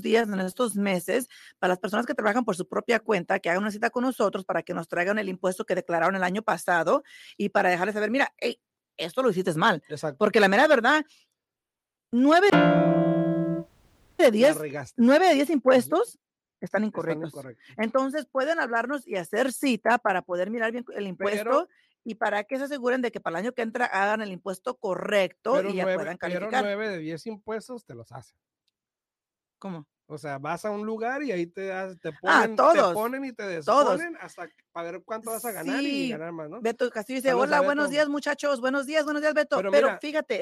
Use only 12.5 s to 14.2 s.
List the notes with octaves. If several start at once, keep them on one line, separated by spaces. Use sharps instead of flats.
E3 F3 D4 E4 F4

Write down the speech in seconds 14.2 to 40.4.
de diez, nueve de diez impuestos están Están incorrectos. Entonces pueden hablarnos y hacer cita para poder mirar bien el impuesto Pero- y para que se aseguren de que para el año que entra hagan el impuesto correcto Pero y ya nueve, puedan pero calificar. nueve de 10 impuestos te los hacen. ¿Cómo? O sea, vas a un lugar y ahí te, te, Ah, ponen, todos. te ponen y te Todos. desponen hasta para ver cuánto vas a ganar Sí. y ganar más, ¿no? Beto Castillo dice, Saludos hola, buenos días muchachos, buenos días, buenos días Beto. Pero Pero, mira- fíjate,